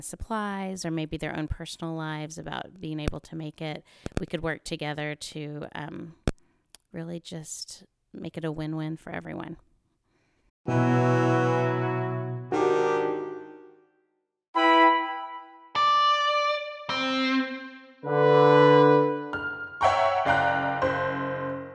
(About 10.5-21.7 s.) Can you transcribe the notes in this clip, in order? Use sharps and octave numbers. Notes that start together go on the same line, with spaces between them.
B2 E3 F#3 E4 F#4
G#2 D#3 D4 F#4 G4
E4 B4 G5 B5
D5
C4
D3 B4
F6
C#5 E5 F#5 G5 A#5 C#6
F#1 D5 F5 G5 A#5 F#6
F#1 C5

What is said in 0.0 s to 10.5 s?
the supplies or maybe their own personal lives about being able to make it we could work together to um, really just make it a win-win for everyone.